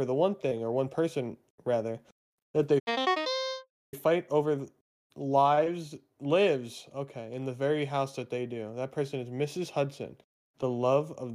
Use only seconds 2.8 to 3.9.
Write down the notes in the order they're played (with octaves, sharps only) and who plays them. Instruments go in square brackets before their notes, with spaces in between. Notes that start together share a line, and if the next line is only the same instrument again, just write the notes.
[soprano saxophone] A#3
C4
F#4
D#4
C5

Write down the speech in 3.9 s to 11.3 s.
fight over lives lives, okay, in the very house that they do. That person is Mrs. Hudson, the love of